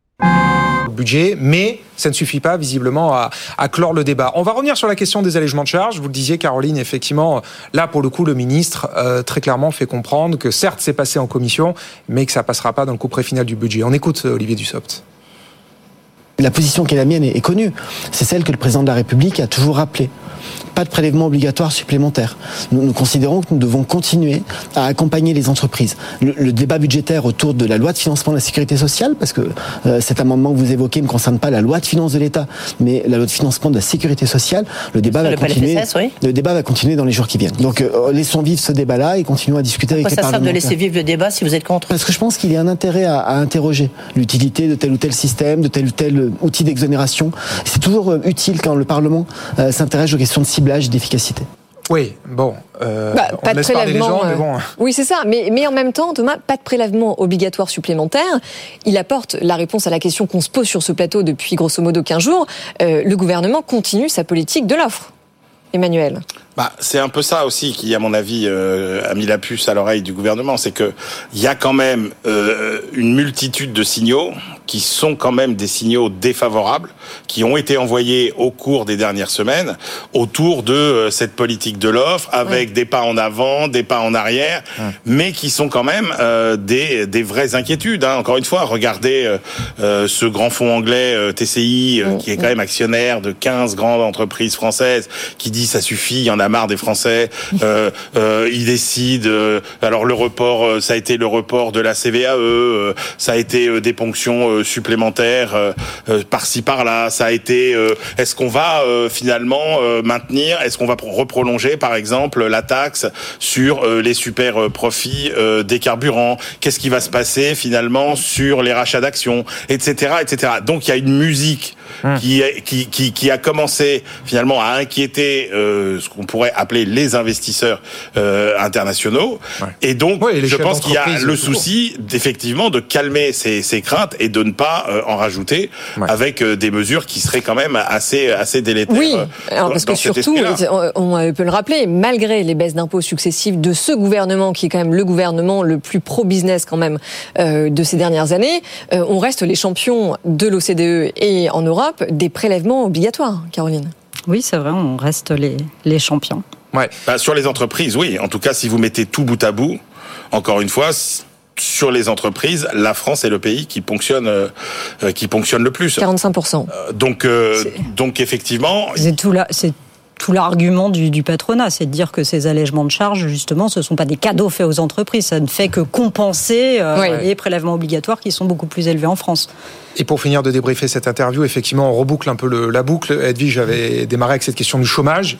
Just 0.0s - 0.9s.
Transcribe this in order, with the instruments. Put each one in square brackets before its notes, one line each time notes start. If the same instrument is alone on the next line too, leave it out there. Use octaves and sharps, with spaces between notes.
[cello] D2 B3 [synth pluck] C#3 F3 F#3 [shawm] C5 [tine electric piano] G#5